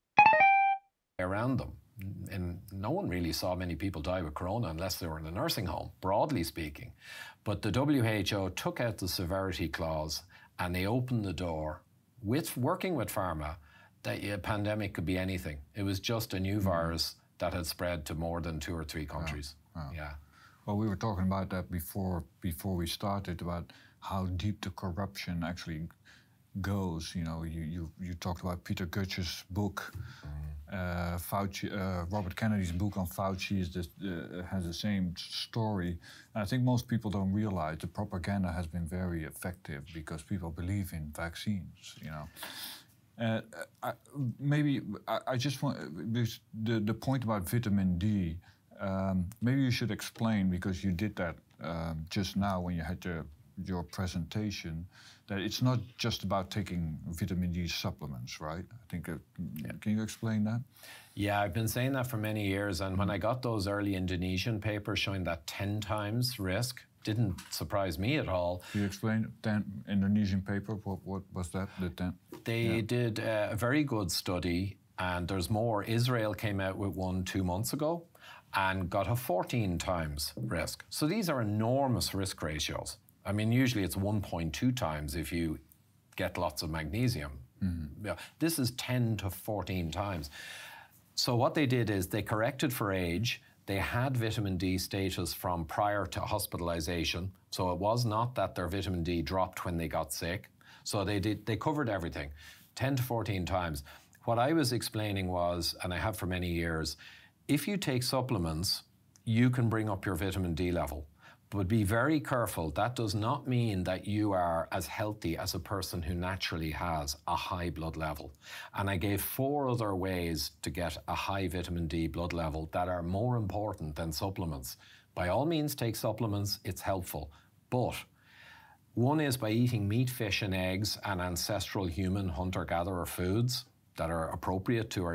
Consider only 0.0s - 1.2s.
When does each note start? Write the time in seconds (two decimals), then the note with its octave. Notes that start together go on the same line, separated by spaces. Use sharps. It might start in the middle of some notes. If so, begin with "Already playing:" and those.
0.19 G#5
0.26 A5
0.33 D#5
0.40 G5